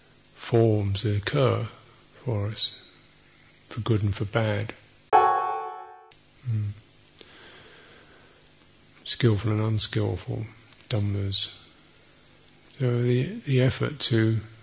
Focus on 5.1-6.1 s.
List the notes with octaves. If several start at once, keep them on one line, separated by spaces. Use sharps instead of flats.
F#4 A4 G5 G#5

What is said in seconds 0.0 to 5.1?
forms that occur for us, for good and for bad,